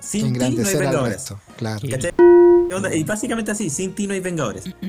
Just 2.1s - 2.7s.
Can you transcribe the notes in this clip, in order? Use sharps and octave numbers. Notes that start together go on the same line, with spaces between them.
F4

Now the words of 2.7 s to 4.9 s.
Y básicamente así, sin ti no hay vengadores.